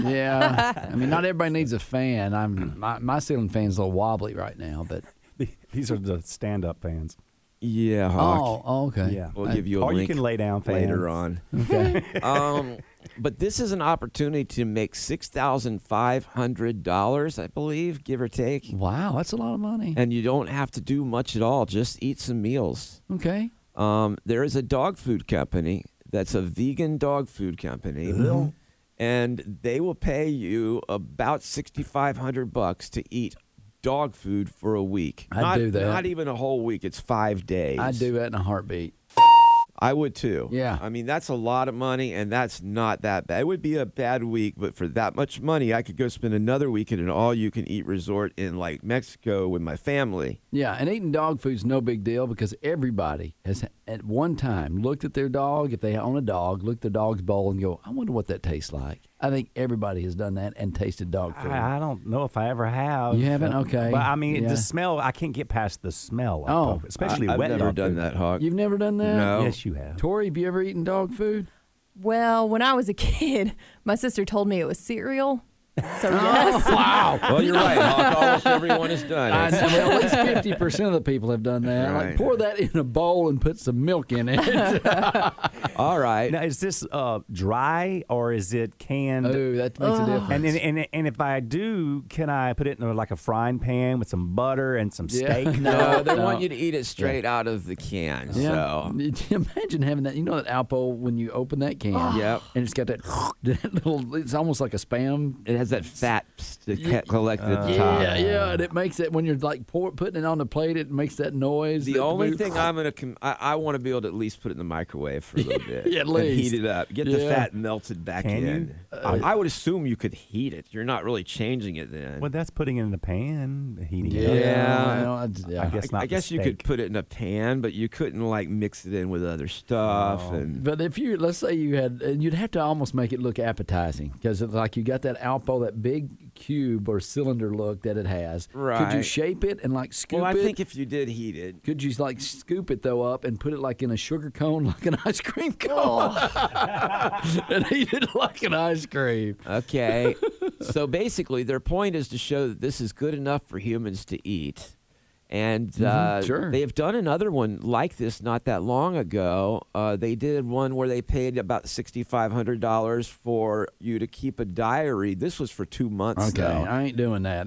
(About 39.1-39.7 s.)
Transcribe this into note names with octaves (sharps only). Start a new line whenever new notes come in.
A#5